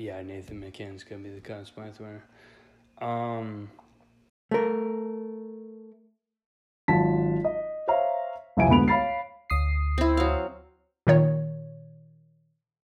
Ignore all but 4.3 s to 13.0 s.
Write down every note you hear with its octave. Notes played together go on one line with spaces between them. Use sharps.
A3 A#4
G#1 F#3 F4 A5 B6
D#5
C5 C#5 E5 F5 A#5
C2 F2 E4 C5 G#5 D7
D2 G#2 B3 B5 D7 F7
C#5 F5 B5 A6 C7
D2 D#6 C7
C4 E4
F#3 F5
A#2 D#3 C#5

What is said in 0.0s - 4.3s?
yeah, Nathan MacKinnon's gonna be the Conn Smythe winner. Um,